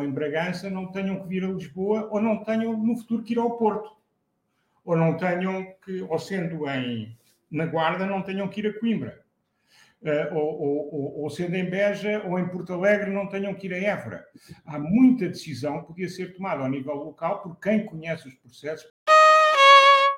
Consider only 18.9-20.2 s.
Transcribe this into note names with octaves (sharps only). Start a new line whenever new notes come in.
D#5
C#5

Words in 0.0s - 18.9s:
em Bragança não tenham que vir a Lisboa ou não tenham, no futuro, que ir ao Porto. Ou não tenham que, ou sendo em, na Guarda, não tenham que ir a Coimbra. Uh, ou, ou, ou, sendo em Beja ou em Porto Alegre, não tenham que ir a Évora. Há muita decisão que podia ser tomada ao nível local por quem conhece os processos,